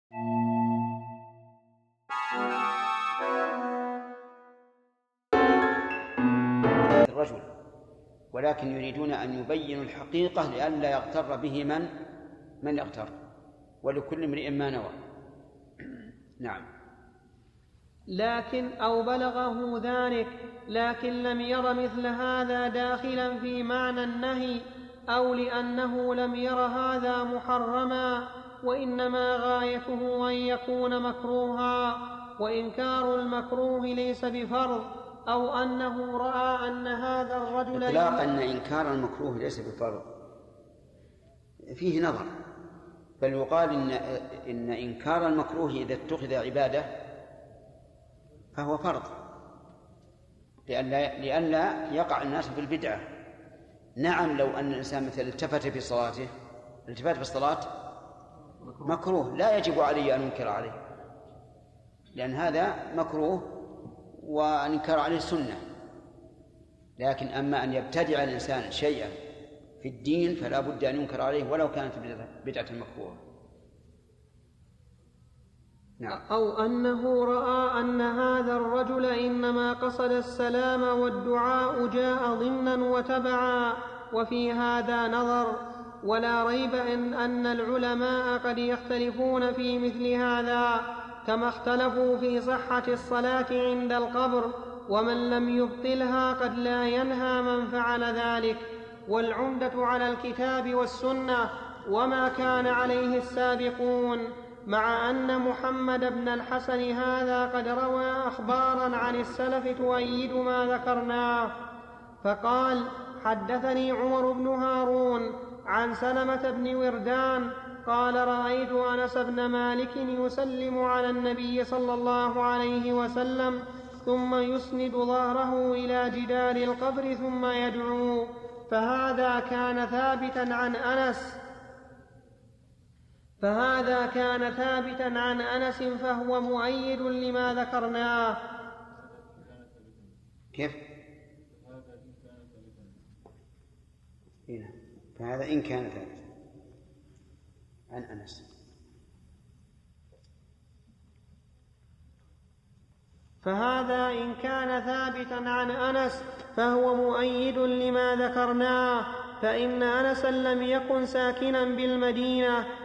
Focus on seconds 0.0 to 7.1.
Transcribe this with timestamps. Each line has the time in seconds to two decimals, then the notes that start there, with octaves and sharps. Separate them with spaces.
0.13 A#2 A#3 E5 A5
2.10 G#5 A5 B5 C#6 D#6 F6
2.33 G#2 B3 F#4 F6
2.49 G5 A5 C#6 D#6 E6
3.20 C4 E4 F#4 B4 C#5
3.49 B3
5.33 C4 C#4 F#4 A4
5.62 G#6
5.91 E7
6.18 B2
6.63 D#1 C2 C#4 A4
6.90 G3 A#3 D4 D#4 G#4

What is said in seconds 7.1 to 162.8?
الرجل ولكن يريدون أن يبينوا الحقيقة لئلا يغتر به من؟ من يغتر ولكل امرئ ما نوى. نعم. لكن أو بلغه ذلك لكن لم ير مثل هذا داخلا في معنى النهي أو لأنه لم ير هذا محرما وإنما غايته أن يكون مكروها. وإنكار المكروه ليس بفرض أو أنه رأى أن هذا الرجل إطلاق أن إنكار المكروه ليس بفرض. فيه نظر. بل يقال إن إن إنكار المكروه إذا اتخذ عبادة فهو فرض. لئلا لئلا يقع الناس في البدعة نعم لو أن الإنسان مثلا التفت في صلاته الالتفات في الصلاة مكروه. لا يجب علي أن أنكر عليه لأن هذا مكروه وأن ينكر عليه سنة. لكن أما أن يبتدع الإنسان شيئا في الدين فلا بد أن ينكر عليه ولو كانت بدعة مكروهة. نعم. أو أنه رأى أن هذا الرجل إنما قصد السلام والدعاء جاء ضمنا وتبعا وفي هذا نظر. ولا ريب إن أن العلماء قد يختلفون في مثل هذا كما اختلفوا في صحة الصلاة عند القبر ومن لم يبطلها قد لا ينهى من فعل ذلك. والعمدة على الكتاب والسنة وما كان عليه السابقون مع أن محمد بن الحسن هذا قد روى أخبارا عن السلف تؤيد ما ذكرناه. فقال حدثني عمر بن هارون عن سلمة بن وردان قال رأيت أنس بن مالك يسلم على النبي صلى الله عليه وسلم ثم يسند ظهره إلى جدار القبر ثم يدعو. فهذا كان ثابتا عن أنس. فهذا كان ثابتا عن أنس فهو مؤيد لما ذكرناه. كيف؟ هنا فهذا إن كان ثابتا عن أنس. فهذا إن كان ثابتا عن أنس فهو مؤيد لما ذكرناه فإن انسا لم يكن ساكنا بالمدينة